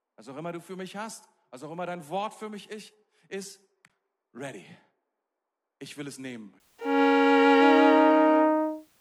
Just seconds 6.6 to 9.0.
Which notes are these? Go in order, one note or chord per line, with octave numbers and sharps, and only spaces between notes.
C#4 A#4
D#4